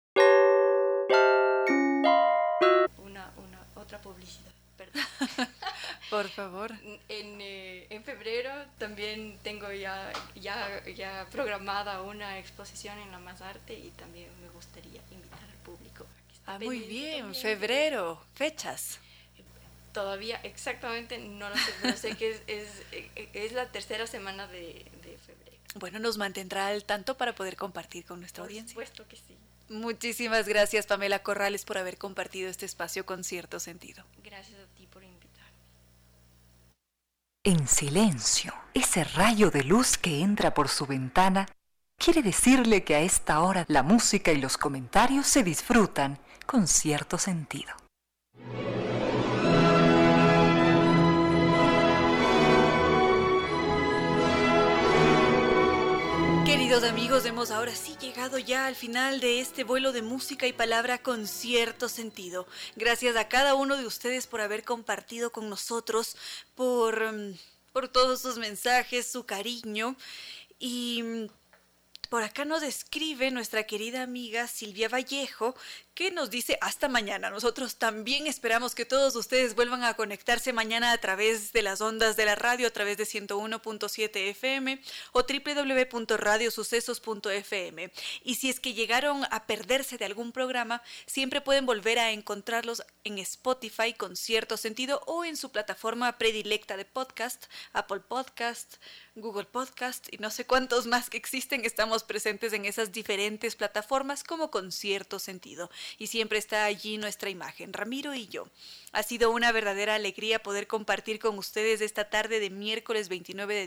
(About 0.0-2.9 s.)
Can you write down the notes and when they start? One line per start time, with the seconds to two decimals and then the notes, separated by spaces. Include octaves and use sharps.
0.16 G4 B4 C#5 A5 C6 A#6
1.10 G4 C5 D#5 E5 A5 F6
1.67 C#4 F4 A#6 C#7
2.04 D#5 F5 B5 C6
2.61 F4 F#4 D#5 E6 F#6